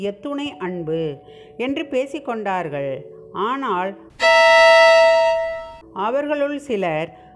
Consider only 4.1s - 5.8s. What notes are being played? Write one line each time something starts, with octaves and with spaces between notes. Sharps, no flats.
E5 A#5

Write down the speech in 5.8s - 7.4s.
அவர்களுள் சிலர்